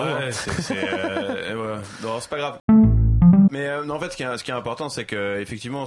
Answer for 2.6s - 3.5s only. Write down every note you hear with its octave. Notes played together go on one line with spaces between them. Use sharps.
A3
A1
F3
G3